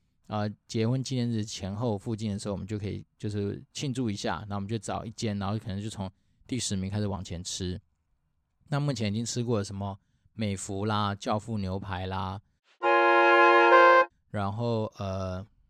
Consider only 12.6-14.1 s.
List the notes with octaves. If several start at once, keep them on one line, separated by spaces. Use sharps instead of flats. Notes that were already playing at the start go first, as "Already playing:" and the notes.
F4 A#4 C#5 G#5 C6
C5